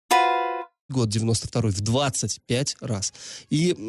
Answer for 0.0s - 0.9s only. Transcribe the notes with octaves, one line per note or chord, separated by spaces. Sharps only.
F4 F#4 B4 C5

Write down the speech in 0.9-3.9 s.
год 92 в 25 раз. И